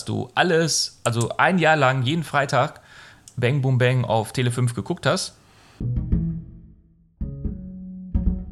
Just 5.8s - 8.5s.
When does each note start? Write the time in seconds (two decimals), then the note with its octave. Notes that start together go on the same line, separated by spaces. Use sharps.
5.81 B2
5.96 D#3
6.12 E3
7.21 C#3
7.45 F#3
8.15 F#3
8.26 F#3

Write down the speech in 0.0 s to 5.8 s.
du alles, also ein Jahr lang jeden Freitag Bang Boom Bang auf Tele 5 geguckt hast,